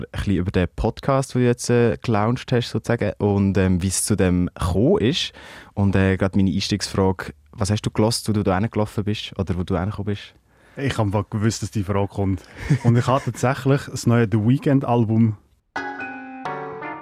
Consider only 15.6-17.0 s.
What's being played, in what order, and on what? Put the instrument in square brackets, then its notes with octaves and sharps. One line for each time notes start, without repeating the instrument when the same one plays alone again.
[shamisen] C#4 F#4 G#4 [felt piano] F#6 G#6 B6
[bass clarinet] C4 [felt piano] F#6 D#7
[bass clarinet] D3 [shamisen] F#3 [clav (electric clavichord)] G3 C#4
[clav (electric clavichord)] D4 F4 [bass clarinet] D#4